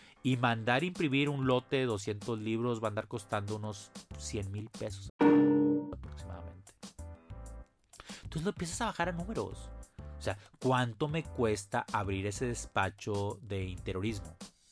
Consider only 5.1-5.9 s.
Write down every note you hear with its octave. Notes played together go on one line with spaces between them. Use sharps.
C#2 G#2 D4 A#4